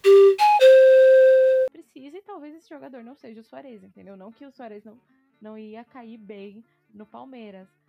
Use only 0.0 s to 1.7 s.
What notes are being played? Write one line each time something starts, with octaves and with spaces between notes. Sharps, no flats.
G4
G#5
C5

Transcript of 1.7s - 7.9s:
precisa e talvez esse jogador não seja o Soares, entendeu? Não que o Soares não, não ia cair bem no Palmeiras,